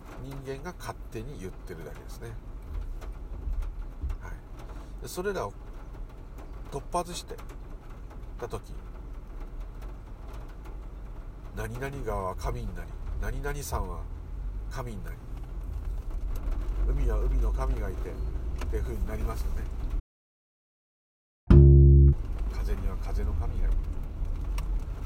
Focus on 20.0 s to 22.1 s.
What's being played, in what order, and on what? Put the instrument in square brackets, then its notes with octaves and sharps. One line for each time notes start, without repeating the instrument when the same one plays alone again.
[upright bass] C#2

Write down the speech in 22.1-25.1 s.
風には風の神がいる